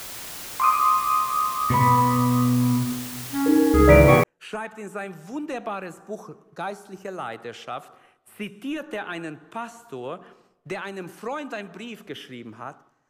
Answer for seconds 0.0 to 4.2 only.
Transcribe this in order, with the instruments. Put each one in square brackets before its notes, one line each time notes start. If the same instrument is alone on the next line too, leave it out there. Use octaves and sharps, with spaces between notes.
[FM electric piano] C6 D6 D#6
[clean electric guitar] B2 B3 B5
[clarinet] C#4
[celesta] D#4 A#4
[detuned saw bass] C#2 [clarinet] G#4
[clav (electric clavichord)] G#1 E3 A#5 [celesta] D5 B6 D7
[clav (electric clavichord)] B2 F#4 G4 [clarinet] C#6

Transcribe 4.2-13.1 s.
schreibt in sein wunderbares Buch Geistliche Leidenschaft, zitiert er einen Pastor, der einem Freund einen Brief geschrieben hat.